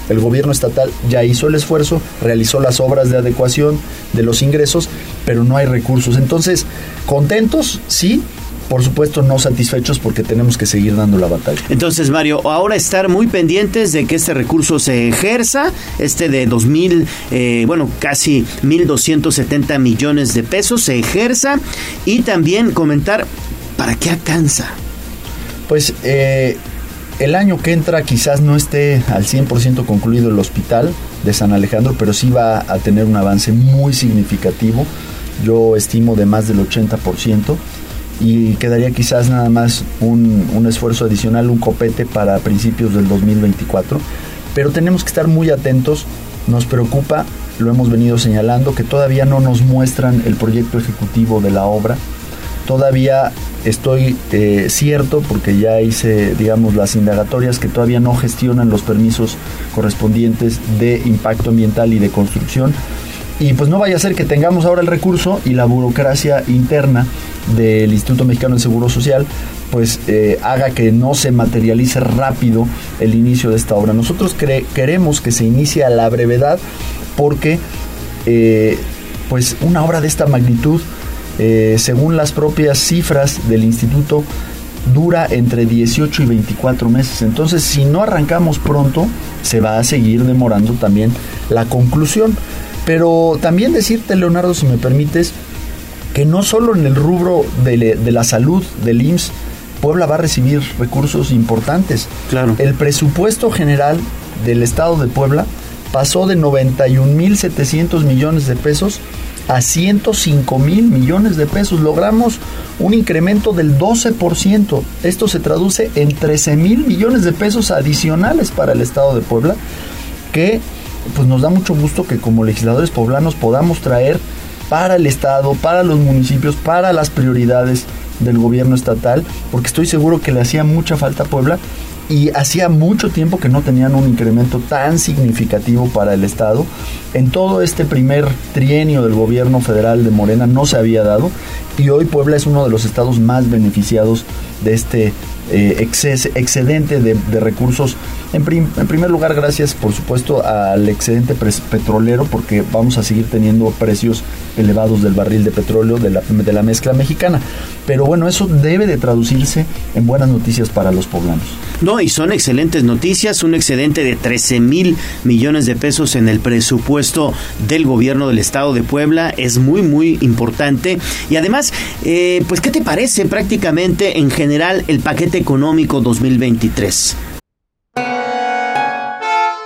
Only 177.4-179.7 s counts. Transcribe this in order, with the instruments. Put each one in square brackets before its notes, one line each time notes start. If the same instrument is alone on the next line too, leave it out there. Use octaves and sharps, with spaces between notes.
[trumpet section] A#3 C#4 F#5 [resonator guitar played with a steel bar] B3
[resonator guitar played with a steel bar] G#5
[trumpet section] F4 A4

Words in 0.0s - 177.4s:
el gobierno estatal ya hizo el esfuerzo, realizó las obras de adecuación de los ingresos, pero no hay recursos. Entonces, contentos, sí, por supuesto no satisfechos porque tenemos que seguir dando la batalla. Entonces, Mario, ahora estar muy pendientes de que este recurso se ejerza, este de 2.000, eh, bueno, casi 1.270 millones de pesos se ejerza y también comentar para qué alcanza. Pues eh, el año que entra quizás no esté al 100% concluido el hospital de San Alejandro, pero sí va a tener un avance muy significativo. Yo estimo de más del 80% y quedaría quizás nada más un, un, esfuerzo adicional, un copete para principios del 2024. Pero tenemos que estar muy atentos, nos preocupa, lo hemos venido señalando, que todavía no nos muestran el proyecto ejecutivo de la obra. Todavía estoy eh, cierto, porque ya hice, digamos, las indagatorias, que todavía no gestionan los permisos correspondientes de impacto ambiental y de construcción. Y pues no vaya a ser que tengamos ahora el recurso y la burocracia interna del Instituto Mexicano de Seguro Social pues eh, haga que no se materialice rápido el inicio de esta obra. Nosotros queremos que se inicie a la brevedad porque eh, pues una obra de esta magnitud, eh, según las propias cifras del instituto, dura entre 18 y 24 meses. Entonces, si no arrancamos pronto, se va a seguir demorando también la conclusión. Pero también decirte, Leonardo, si me permites, que no solo en el rubro de, la salud del IMSS, Puebla va a recibir recursos importantes. Claro. El presupuesto general del estado de Puebla pasó de 91.700 millones de pesos a 105 mil millones de pesos. Logramos un incremento del 12%. Esto se traduce en 13 mil millones de pesos adicionales para el estado de Puebla, que pues nos da mucho gusto que como legisladores poblanos podamos traer para el Estado, para los municipios, para las prioridades del gobierno estatal, porque estoy seguro que le hacía mucha falta a Puebla y hacía mucho tiempo que no tenían un incremento tan significativo para el Estado. En todo este primer trienio del gobierno federal de Morena no se había dado y hoy Puebla es uno de los estados más beneficiados de este eh, excedente de, recursos. En, primer lugar, gracias por supuesto al excedente petrolero, porque vamos a seguir teniendo precios elevados del barril de petróleo de la, de la mezcla mexicana. Pero bueno, eso debe de traducirse en buenas noticias para los poblanos. No, y son excelentes noticias, un excedente de 13 mil millones de pesos en el presupuesto del gobierno del estado de Puebla es muy, muy importante. Y además, eh, pues, ¿qué te parece prácticamente en general el paquete económico 2023?